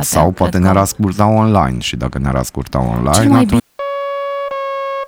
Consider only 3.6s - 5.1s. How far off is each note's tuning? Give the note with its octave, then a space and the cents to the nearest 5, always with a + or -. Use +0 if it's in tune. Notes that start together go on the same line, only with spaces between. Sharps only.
C#5 +20
C#5 -20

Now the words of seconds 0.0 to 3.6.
Sau Cred poate că ne-ar asculta online și dacă ne-ar asculta online Cel mai atunci